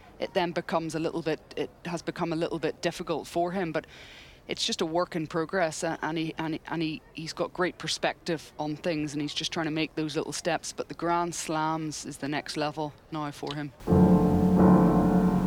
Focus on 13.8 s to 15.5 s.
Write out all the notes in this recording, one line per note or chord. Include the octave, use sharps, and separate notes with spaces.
F#1 F#2 D3 F3 A3
F#1 F#2 D3 F3 A3
C#3